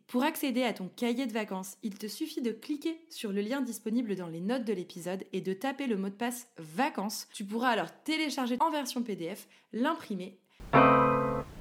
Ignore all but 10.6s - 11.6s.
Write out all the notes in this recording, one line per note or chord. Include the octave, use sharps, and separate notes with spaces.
C#3 A3 C4 A4 B4 D#5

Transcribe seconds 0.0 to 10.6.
Pour accéder à ton cahier de vacances, il te suffit de cliquer sur le lien disponible dans les notes de l'épisode et de taper le mot de passe vacances. Tu pourras alors télécharger en version PDF, l'imprimer